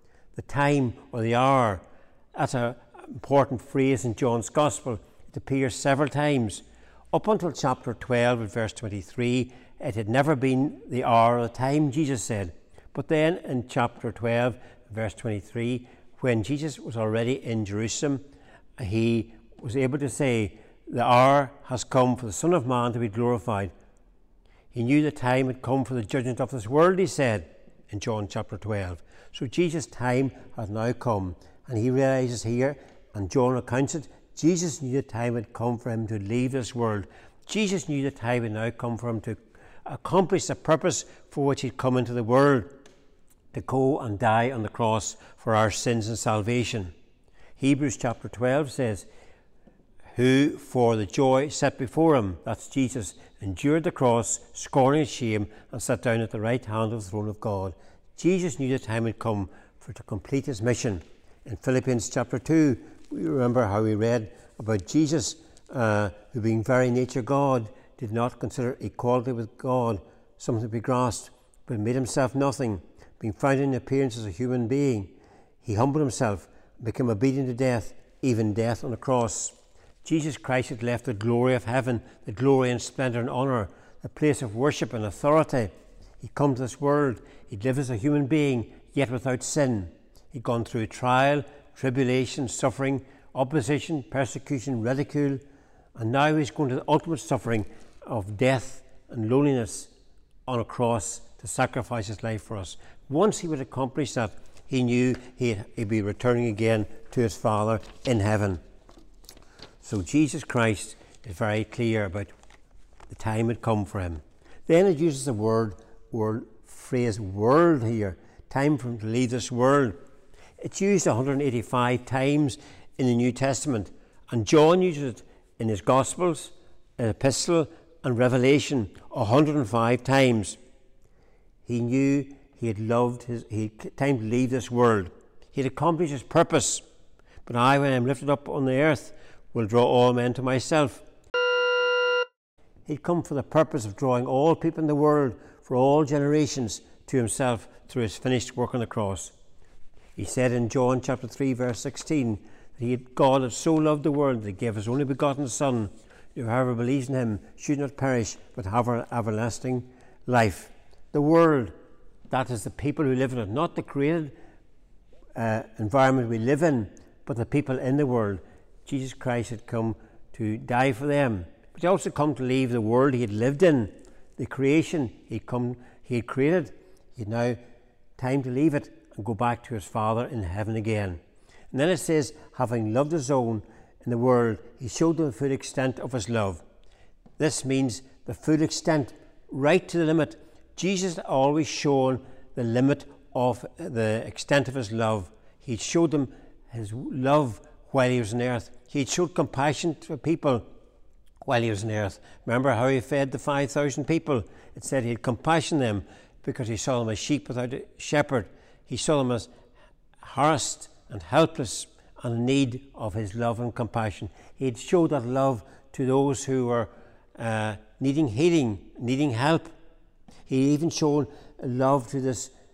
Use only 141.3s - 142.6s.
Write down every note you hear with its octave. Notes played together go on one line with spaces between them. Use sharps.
B4 F6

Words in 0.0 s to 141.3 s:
The time or the hour, that's an important phrase in John's Gospel. It appears several times. Up until chapter 12 and verse 23, it had never been the hour or the time, Jesus said. But then in chapter 12, verse 23, when Jesus was already in Jerusalem, he was able to say, The hour has come for the Son of Man to be glorified. He knew the time had come for the judgment of this world, he said in John chapter 12. So Jesus' time has now come, and he realizes here, and John recounts it, Jesus knew the time had come for him to leave this world. Jesus knew the time had now come for him to accomplish the purpose for which he'd come into the world to go and die on the cross for our sins and salvation. Hebrews chapter 12 says, Who for the joy set before him, that's Jesus, endured the cross, scorning its shame, and sat down at the right hand of the throne of God. Jesus knew the time had come for to complete his mission. In Philippians chapter 2, we remember how we read about Jesus, uh, who being very nature God, did not consider equality with God something to be grasped, but made himself nothing, being found in appearance as a human being. He humbled himself and became obedient to death, even death on the cross. Jesus Christ had left the glory of heaven, the glory and splendour and honour, the place of worship and authority. He'd come to this world. He'd lived as a human being, yet without sin. He'd gone through trial, tribulation, suffering, opposition, persecution, ridicule, and now he's going to the ultimate suffering of death and loneliness on a cross to sacrifice his life for us. Once he would accomplish that, he knew he'd, he'd be returning again to his Father in heaven. So Jesus Christ is very clear about the time had come for him. Then it uses the word, word phrase world here, time for him to leave this world. It's used 185 times in the New Testament, and John uses it in his Gospels, in Epistle, and Revelation 105 times. He knew he had loved his, he had time to leave this world. He had accomplished his purpose. But I, when I am lifted up on the earth, will draw all men to myself.